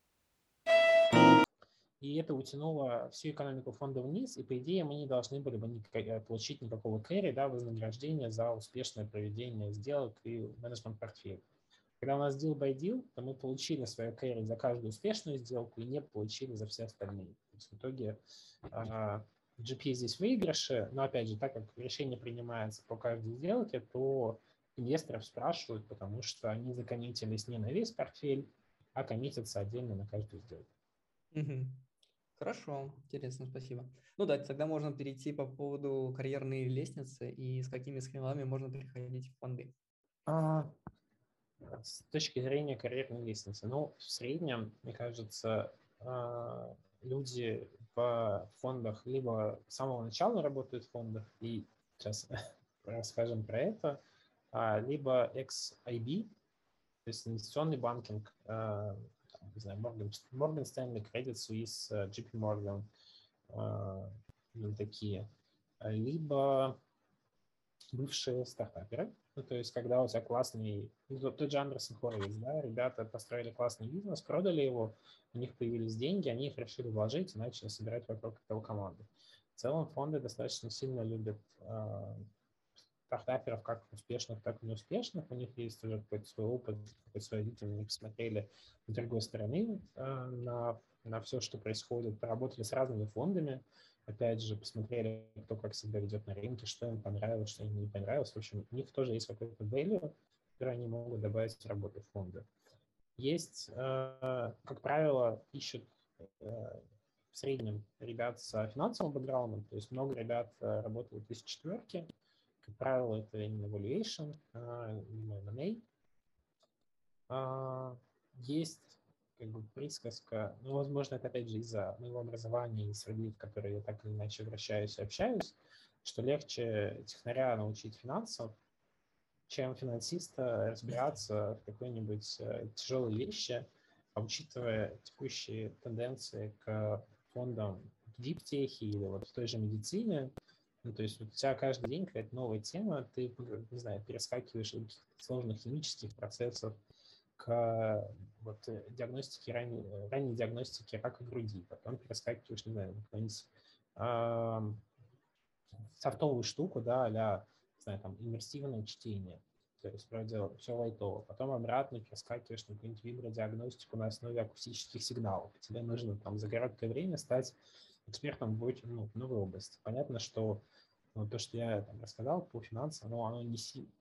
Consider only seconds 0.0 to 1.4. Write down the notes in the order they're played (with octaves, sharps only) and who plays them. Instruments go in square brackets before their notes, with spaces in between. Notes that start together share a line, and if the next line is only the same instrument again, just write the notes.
[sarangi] E5
[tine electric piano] A#2 E3 C4 [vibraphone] D#4 A#5 [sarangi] A#4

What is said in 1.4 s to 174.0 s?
И это утянуло всю экономику фонда вниз, и, по идее, мы не должны были бы э, получить никакого кэри, да, вознаграждения за успешное проведение сделок и менеджмент портфеля. Когда у нас deal by deal, то мы получили свою carry за каждую успешную сделку и не получили за все остальные. То есть в итоге uh, GP здесь выигрыши, но опять же, так как решение принимается по каждой сделке, то инвесторов спрашивают, потому что они закоммитились не на весь портфель, а коммитятся отдельно на каждую сделку. Угу. Хорошо, интересно, спасибо. Ну да, тогда можно перейти по поводу карьерной лестницы и с какими скиллами можно переходить в фонды. А, с точки зрения карьерной лестницы, ну, в среднем, мне кажется, а, люди в фондах либо с самого начала работают в фондах, и сейчас расскажем про это, а, либо ex-IB, то есть инвестиционный банкинг, а, не знаю, Morgan, Morgan Stanley, Credit Suisse, JP Morgan, такие, либо бывшие стартаперы, ну, то есть, когда у тебя классный, тот же Андерсон Хоровиц, да, ребята построили классный бизнес, продали его, у них появились деньги, они их решили вложить и начали собирать вокруг этого команды. В целом фонды достаточно сильно любят э, стартаперов, как успешных, так и неуспешных. У них есть уже какой-то свой опыт, какой-то свой видение, они посмотрели с другой стороны э, на, на все, что происходит, поработали с разными фондами, опять же, посмотрели, кто как себя ведет на рынке, что им понравилось, что им не понравилось. В общем, у них тоже есть какой-то value, который они могут добавить в работу фонда. Есть, э, как правило, ищут э, в среднем ребят с финансовым бэкграундом, то есть много ребят э, работают из четверки, как правило, это именно valuation, M&A. Есть как бы присказка, ну, возможно, это опять же из-за моего образования и среды, в которой я так или иначе вращаюсь и общаюсь, что легче технаря научить финансов, чем финансиста разбираться в какой-нибудь э, тяжелой вещи, а учитывая текущие тенденции к фондам в диптехе или вот в той же медицине, ну, то есть у тебя каждый день какая-то новая тема, ты, не знаю, перескакиваешь от сложных химических процессов к вот, э, диагностике, ранней, э, ранней диагностике рака груди, потом перескакиваешь, не знаю, какую-нибудь э, штуку, да, а не знаю, там, иммерсивное чтение, то есть вроде все лайтово, потом обратно перескакиваешь на какую-нибудь вибродиагностику на основе акустических сигналов. Тебе нужно там за короткое время стать экспертом в, ну, в новой области. Понятно, что ну, то, что я там рассказал по финансам, ну, оно, не,